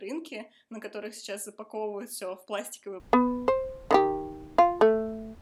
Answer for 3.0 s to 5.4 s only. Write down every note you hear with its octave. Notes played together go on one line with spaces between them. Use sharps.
B3
C5
D#3 E4 G4
F4
A3